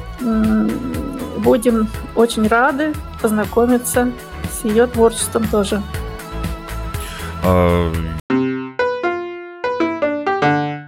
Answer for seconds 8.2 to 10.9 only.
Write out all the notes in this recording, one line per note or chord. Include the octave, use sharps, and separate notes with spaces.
C3
B4
F4
B4
E4
D4
G4
D3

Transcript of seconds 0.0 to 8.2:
э, будем очень рады познакомиться с ее творчеством тоже. А,